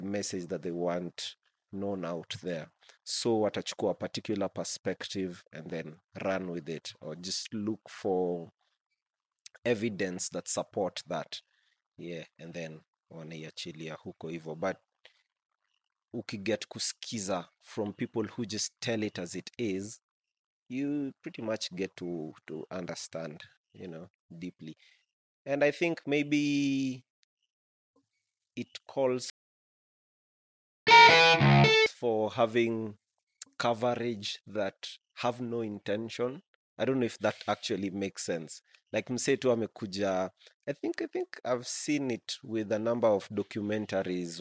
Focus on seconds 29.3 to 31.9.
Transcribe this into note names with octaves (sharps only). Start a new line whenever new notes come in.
A4 A#5
E4 B4
C#2
A4